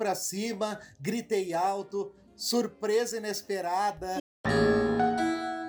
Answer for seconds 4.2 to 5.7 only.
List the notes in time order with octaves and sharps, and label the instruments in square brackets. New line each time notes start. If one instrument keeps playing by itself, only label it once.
[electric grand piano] A1 A6 A#6 [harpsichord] D#2 G#4
[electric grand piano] F#5
[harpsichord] E4